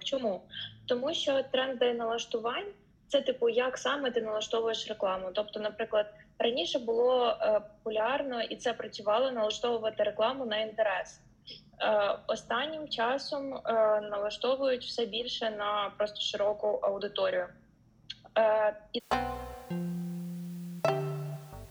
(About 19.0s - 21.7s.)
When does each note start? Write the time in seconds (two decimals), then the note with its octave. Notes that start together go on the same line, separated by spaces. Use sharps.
19.11 B1 B3 C4
19.70 F3
20.85 D3 G4 E5
21.53 G1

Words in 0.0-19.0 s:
Чому? Тому що тренди налаштувань це типу, як саме ти налаштовуєш рекламу. Тобто, наприклад, раніше було е, популярно і це працювало налаштовувати рекламу на інтерес. Е, останнім часом е, налаштовують все більше на просто широку аудиторію. І